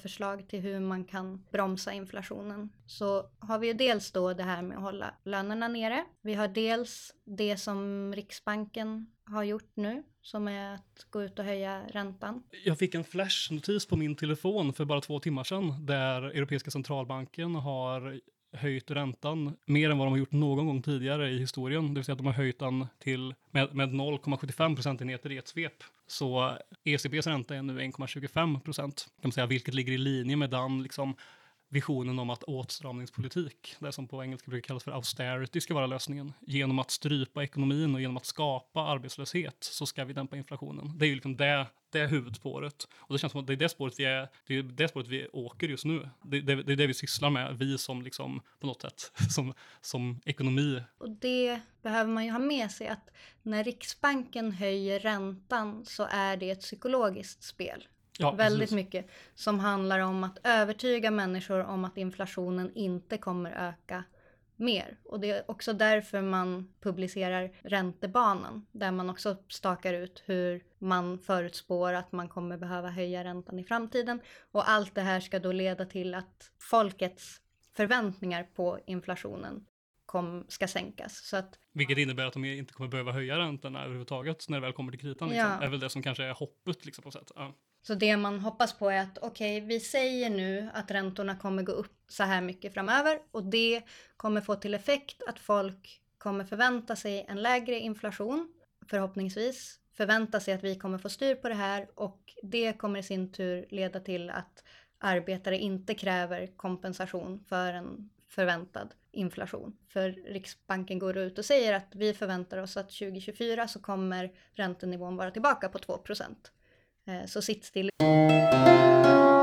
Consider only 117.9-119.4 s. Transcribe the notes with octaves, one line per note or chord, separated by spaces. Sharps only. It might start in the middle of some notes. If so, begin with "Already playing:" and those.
D#3
E5
C3
F4
C#4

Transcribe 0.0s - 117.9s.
förslag till hur man kan bromsa inflationen? Så har vi ju dels då det här med att hålla lönerna nere. Vi har dels det som Riksbanken har gjort nu, som är att gå ut och höja räntan. Jag fick en flashnotis på min telefon för bara två timmar sedan där Europeiska centralbanken har höjt räntan mer än vad de har gjort någon gång tidigare i historien. Det vill säga att de har höjt den till med, med 0,75 procentenheter i ett svep. Så ECBs ränta är nu 1,25 procent, kan man säga, vilket ligger i linje med den liksom, visionen om att åtstramningspolitik, det som på engelska brukar kallas för austerity, ska vara lösningen. Genom att strypa ekonomin och genom att skapa arbetslöshet så ska vi dämpa inflationen. Det är ju liksom det, det är huvudspåret. Och det känns som att det är det spåret vi, är, det är det spåret vi åker just nu. Det, det, det är det vi sysslar med, vi som liksom på något sätt, som, som ekonomi. Och det behöver man ju ha med sig att när Riksbanken höjer räntan så är det ett psykologiskt spel. Ja, Väldigt precis. mycket som handlar om att övertyga människor om att inflationen inte kommer öka mer. Och det är också därför man publicerar räntebanan, där man också stakar ut hur man förutspår att man kommer behöva höja räntan i framtiden. Och allt det här ska då leda till att folkets förväntningar på inflationen kom, ska sänkas. Så att Vilket innebär att de inte kommer behöva höja räntorna överhuvudtaget när det väl kommer till kritan. Liksom. Ja. är väl det som kanske är hoppet liksom, på sätt. Ja. Så det man hoppas på är att okej, vi säger nu att räntorna kommer gå upp så här mycket framöver och det kommer få till effekt att folk kommer förvänta sig en lägre inflation, förhoppningsvis, förvänta sig att vi kommer få styr på det här och det kommer i sin tur leda till att arbetare inte kräver kompensation för en förväntad inflation. För Riksbanken går ut och säger att vi förväntar oss att 2024 så kommer räntenivån vara tillbaka på 2 procent. Så sitt still